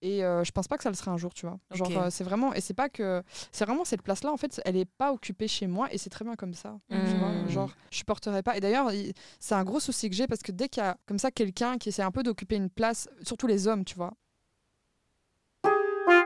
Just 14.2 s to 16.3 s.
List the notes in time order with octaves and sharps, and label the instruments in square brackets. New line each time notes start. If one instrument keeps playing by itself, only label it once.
[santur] G4 G#4
[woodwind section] F4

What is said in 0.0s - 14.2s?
Et euh, je pense pas que ça le serait un jour, tu vois. Genre, euh, c'est vraiment, et c'est pas que, c'est vraiment cette place-là, en fait, elle est pas occupée chez moi et c'est très bien comme ça. Tu Mm. vois, genre, je supporterais pas. Et d'ailleurs, il- c'est un gros souci que j'ai parce que dès qu'il y a comme ça quelqu'un qui essaie un peu d'occuper une place, surtout les hommes, tu vois,